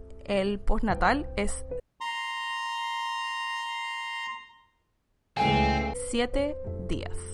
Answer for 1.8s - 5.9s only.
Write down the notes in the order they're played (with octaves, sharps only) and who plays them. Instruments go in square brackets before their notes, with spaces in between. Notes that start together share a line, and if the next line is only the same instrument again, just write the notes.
[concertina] A#5 C6
[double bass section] C#2 [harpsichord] A2 E3 G#3 [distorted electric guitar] C4 [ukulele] G#5